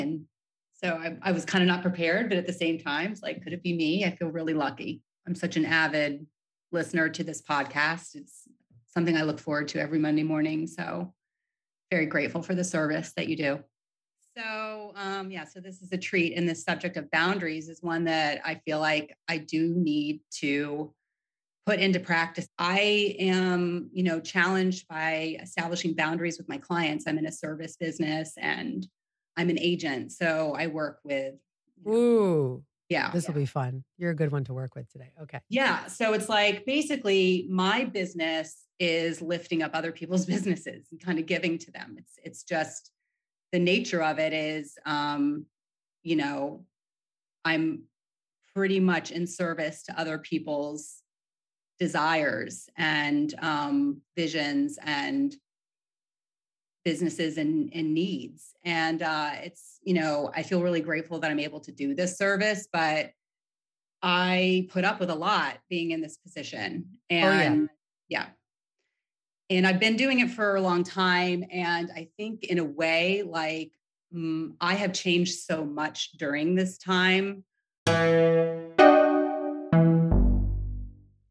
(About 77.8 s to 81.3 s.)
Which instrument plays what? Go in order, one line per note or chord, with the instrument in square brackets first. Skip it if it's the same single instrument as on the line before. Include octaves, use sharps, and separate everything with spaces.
[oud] E3
[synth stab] D4 F#4 D#5 F#5 G5
E3
G1